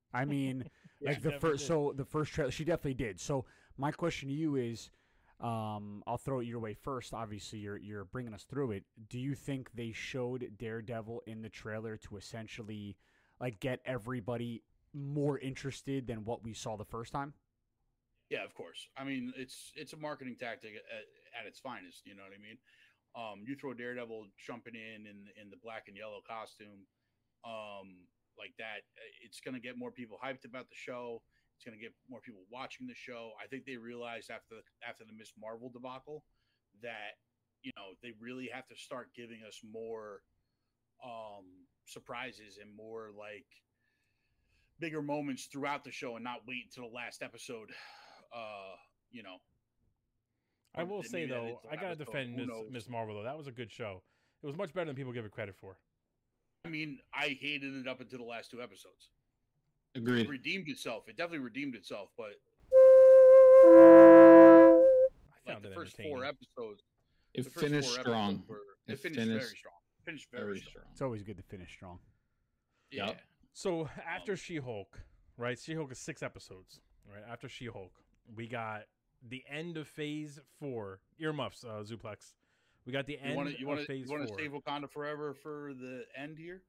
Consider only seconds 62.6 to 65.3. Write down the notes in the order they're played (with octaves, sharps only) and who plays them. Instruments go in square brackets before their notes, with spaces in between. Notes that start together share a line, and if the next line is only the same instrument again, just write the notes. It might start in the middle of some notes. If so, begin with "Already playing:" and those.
[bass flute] C5
[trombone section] E4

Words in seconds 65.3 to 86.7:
I like the first four episodes It finished strong. were- It It finished, finished very strong. Finished very, Very strong. strong. It's always good to finish strong. Yeah. Yep. So after She Hulk, right? She Hulk is six episodes, right? After She Hulk, we got the end of Phase Four. Earmuffs, uh, Zuplex. We got the end You want to you want to you want to save Wakanda forever for the end here?